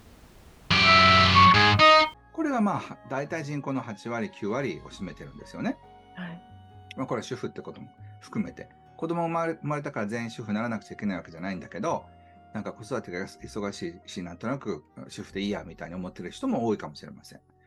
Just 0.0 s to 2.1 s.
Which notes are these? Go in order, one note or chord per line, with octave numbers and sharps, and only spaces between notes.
F#2 G4
E5
C#6
G#2 G#4
D#4 D#5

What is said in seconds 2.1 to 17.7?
これがまあ、大体人口の8割、9割を占めてるんですよね。はいまあ、これは主婦ってことも含めて。子供生まれ生まれたから全員主婦にならなくちゃいけないわけじゃないんだけど、なんか子育てが忙しいし、なんとなく主婦でいいやみたいに思ってる人も多いかもしれません。